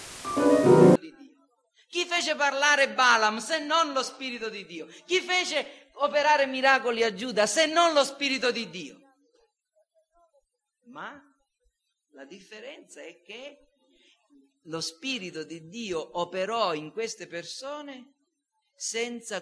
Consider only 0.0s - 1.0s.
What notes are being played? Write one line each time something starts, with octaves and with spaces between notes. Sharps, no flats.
D6
C#4 D4 G#4 B4
D#5
C3 D#3 F#3 B3 A#4 B4
F#2 A#2 F3 C4 D4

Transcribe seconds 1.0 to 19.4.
di Dio? Chi fece parlare Balaam se non lo Spirito di Dio? Chi fece operare miracoli a Giuda se non lo Spirito di Dio? Ma la differenza è che lo Spirito di Dio operò in queste persone senza